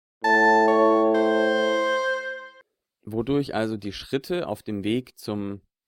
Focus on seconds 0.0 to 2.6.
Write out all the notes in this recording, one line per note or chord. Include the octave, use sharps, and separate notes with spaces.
A2 A5
C#5
C5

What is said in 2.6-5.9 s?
Wodurch also die Schritte auf dem Weg zum